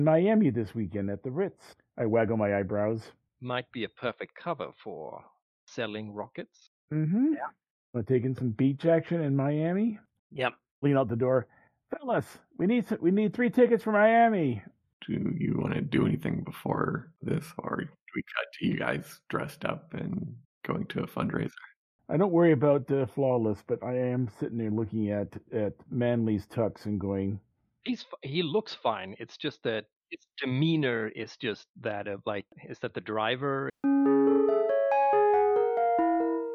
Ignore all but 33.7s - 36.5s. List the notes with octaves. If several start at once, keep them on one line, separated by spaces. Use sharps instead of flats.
C#4
G#4
A4
E5
C#5
G#5
G#4
F#5
A#4
F5
E4
A#4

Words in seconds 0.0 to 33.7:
Miami this weekend at the Ritz. I waggle my eyebrows. Might be a perfect cover for selling rockets. Mm-hmm. Yeah. Want to take in some beach action in Miami? Yep. Lean out the door, fellas. We need we need three tickets for Miami. do you want to do anything before this, or do we cut to you guys dressed up and going to a fundraiser? I don't worry about uh, flawless, but I am sitting there looking at at Manly's tux and going, He's he looks fine. It's just that his demeanor is just that of like, is that the driver?